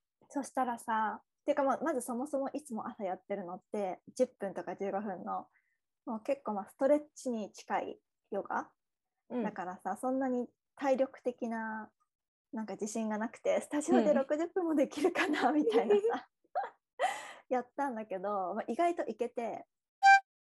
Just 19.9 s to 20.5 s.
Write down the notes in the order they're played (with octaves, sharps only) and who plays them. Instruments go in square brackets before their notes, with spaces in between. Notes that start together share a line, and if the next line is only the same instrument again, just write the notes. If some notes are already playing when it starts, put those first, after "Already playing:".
[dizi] G5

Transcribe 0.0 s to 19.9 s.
そしたらさてかまあまずそもそもいつも朝やってるのって10分とか15分の。もう結構まあストレッチに近いヨガ。うん。だからさ、そんなに体力的ななんか自信がなくてスタジオでうん。60分もできるかな、みたいなさ やったんだけど、まあ、意外といけて